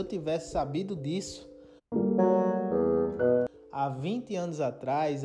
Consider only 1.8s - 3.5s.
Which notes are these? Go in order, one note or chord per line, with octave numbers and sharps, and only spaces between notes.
G3 A3 A#3
F#3
E2
B2 F#6